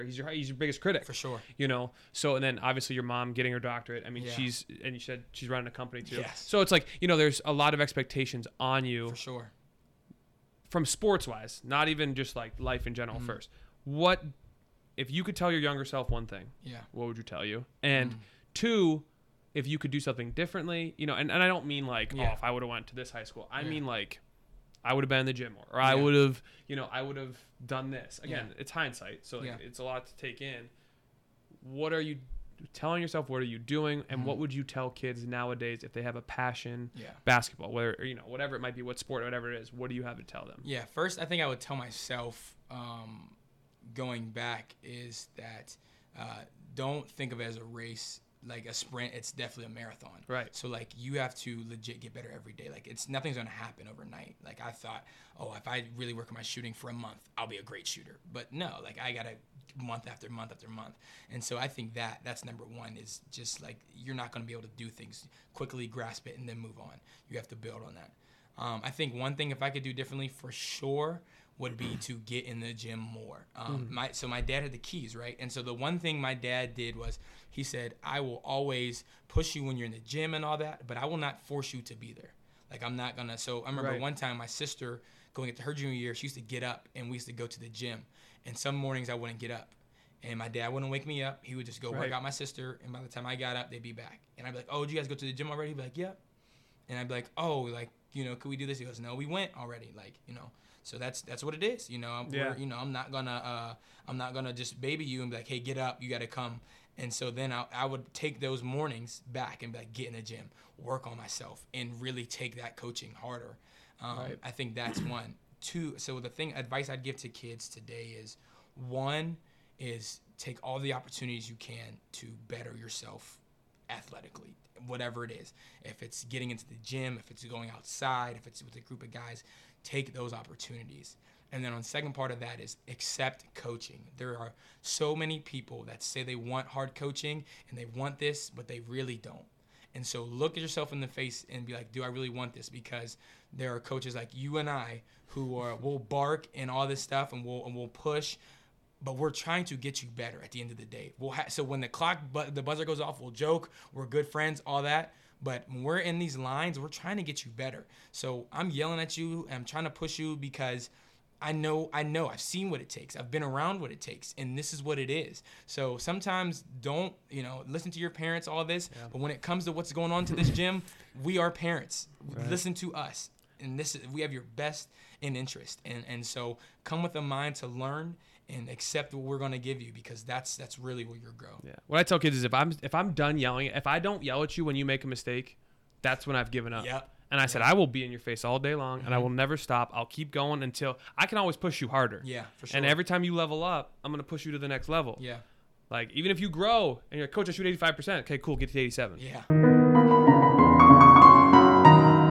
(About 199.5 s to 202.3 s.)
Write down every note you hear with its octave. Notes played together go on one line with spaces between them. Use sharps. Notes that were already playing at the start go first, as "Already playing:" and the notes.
Already playing: D#3
B3
A#3 B5
B5
C#3 A#5
B5
E2 C6
C#6
C#3
C#6
C#6
F#2 C6
F#2 B5
D#3 A#5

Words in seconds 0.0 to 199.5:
He's your he's your biggest critic for sure you know so and then obviously your mom getting her doctorate i mean Yeah. she's and you said she's running a company too Yes. so it's like you know there's a lot of expectations on you for sure from sports wise not even just like life in general Mhm. first what if you could tell your younger self one thing yeah what would you tell you and Mhm. two if you could do something differently you know and, and i don't mean like Yeah. oh if i would have went to this high school i Yeah. mean like i would have been in the gym more or i Yeah. would have you know i would have done this again it's hindsight so like, it's a lot to take in what are you telling yourself what are you doing and Mhm. what would you tell kids nowadays if they have a passion? Yeah. Basketball whether or, you know whatever it might be what sport whatever it is what do you have to tell them? Yeah, first, I think I would tell myself um, going back is that uh, don't think of it as a race, like a sprint. It's definitely a marathon. Right. So, like, you have to legit get better every day. Like, it's nothing's to happen overnight. Like, I thought, oh, if I really work on my shooting for a month, I'll be a great shooter. But no, like, I got to month after month after month. And so I think that that's number one is just like you're not to be able to do things quickly, grasp it, and then move on. You have to build on that. Um, I think one thing if I could do differently for sure would be to get in the gym more. Um, my so my dad had the keys, right? And so the one thing my dad did was he said, "I will always push you when you're in the gym and all that, but I will not force you to be there. Like I'm not gonna." So I remember Right. one time my sister going into her junior year, she used to get up and we used to go to the gym, and some mornings I wouldn't get up. And my dad wouldn't wake me up. He would just go work Right. out my sister, and by the time I got up, they'd be back. And I'd be like, "Oh, did you guys go to the gym already?" He'd be like, "Yep." and I'd be like, oh, like you know, could we do this? He goes, no, we went already. Like you know, so that's that's what it is. You know, I'm, Yeah. you know, I'm not gonna uh, I'm not gonna just baby you and be like, hey, get up, you got to come. And so then I, I would take those mornings back and be like, get in the gym, work on myself, and really take that coaching harder. Um, Right. I think that's one. Two. So the thing advice I'd give to kids today is, one is take all the opportunities you can to better yourself athletically, whatever it is. If it's getting into the gym, if it's going outside, if it's with a group of guys, take those opportunities. And then on second part of that is accept coaching. There are so many people that say they want hard coaching and they want this, but they really don't. And so look at yourself in the face and be like, do I really want this? Because there are coaches like you and I who are will bark and all this stuff and we'll and we'll push, but we're trying to get you better at the end of the day. We'll ha- so when the clock but the buzzer goes off, we'll joke, we're good friends, all that. But when we're in these lines, we're trying to get you better. So I'm yelling at you, I'm trying to push you because I know, I know, I've seen what it takes. I've been around what it takes, and this is what it is. So sometimes don't, you know, listen to your parents, all this. But when it comes to what's going on to this gym, we are parents. Listen to us. And this is, we have your best in interest. And, and so come with a mind to learn and accept what we're going to give you because that's, that's really where you'll grow. Yeah. What I tell kids is if I'm if I'm done yelling, if I don't yell at you when you make a mistake, that's when I've given up. Yep. And I said I will be in your face all day long, and I mm-hmm. will never stop. I'll keep going until I can always push you harder. Yeah, for sure. And every time you level up, I'm gonna push you to the next level. Yeah. Like even if you grow and you're coach, I shoot 85 percent. Okay, cool, get to 87. Yeah.